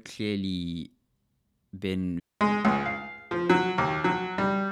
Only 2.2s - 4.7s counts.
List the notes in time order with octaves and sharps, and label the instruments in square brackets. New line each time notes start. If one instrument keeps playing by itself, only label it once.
[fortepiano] G#3
C#2
F5
F3
F#3
D#2
F#3
G3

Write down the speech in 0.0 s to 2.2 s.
clearly been